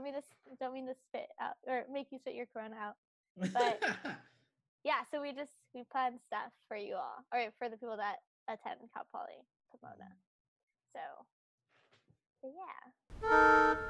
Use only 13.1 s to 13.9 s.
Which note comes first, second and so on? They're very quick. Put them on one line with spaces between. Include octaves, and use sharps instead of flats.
A4 A#4 D#4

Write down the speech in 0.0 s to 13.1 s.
mean to don't mean to spit out or make you spit your corona out. But- Yeah, so we just we plan stuff for you all or for the people that attend Cal Poly Pomona. So, but yeah,